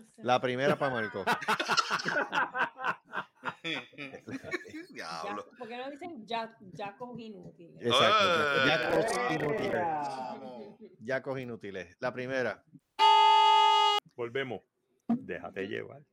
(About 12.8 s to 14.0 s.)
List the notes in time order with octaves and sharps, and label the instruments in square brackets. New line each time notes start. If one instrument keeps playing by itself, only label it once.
[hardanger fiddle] G#4 [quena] A5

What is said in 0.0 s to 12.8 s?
La primera para Marco. Diablo. Ya- ¿Por qué no dicen ya, yacos inútiles? Exacto. Eh. Yacos inútiles. Mira. Yacos inútiles. La primera,